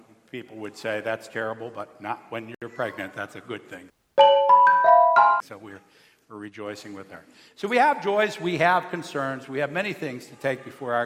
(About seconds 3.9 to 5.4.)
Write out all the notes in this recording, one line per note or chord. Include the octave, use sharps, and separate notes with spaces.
C#5 A5 F#7
B5
G6
E5 F5 B5
G#5 A#5 C6 F6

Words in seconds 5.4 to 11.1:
So we're, rejoicing with her. So we have joys, we have concerns, we have many things to take before our